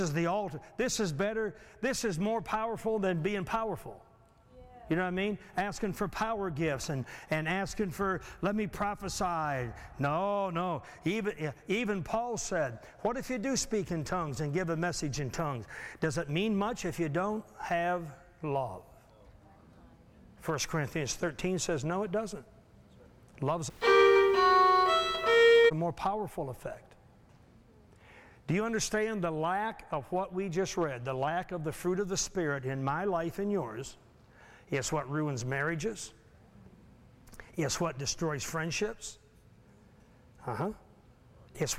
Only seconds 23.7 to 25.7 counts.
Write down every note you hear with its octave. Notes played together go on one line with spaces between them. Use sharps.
G4 A#4
F#4
E5
A#4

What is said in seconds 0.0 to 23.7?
is the altar. This is better. This is more powerful than being powerful. You know what I mean? Asking for power gifts and, and asking for, let me prophesy. No, no. Even, even Paul said, What if you do speak in tongues and give a message in tongues? Does it mean much if you don't have love? 1 Corinthians 13 says, No, it doesn't. Love's